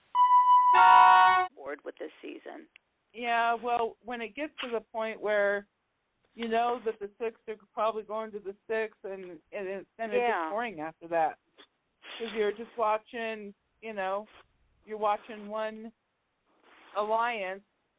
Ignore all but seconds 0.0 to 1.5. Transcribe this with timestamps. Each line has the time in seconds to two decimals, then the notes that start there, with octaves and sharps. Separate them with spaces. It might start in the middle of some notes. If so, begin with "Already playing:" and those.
0.15 B5
0.75 F#4 A5 A#5 F6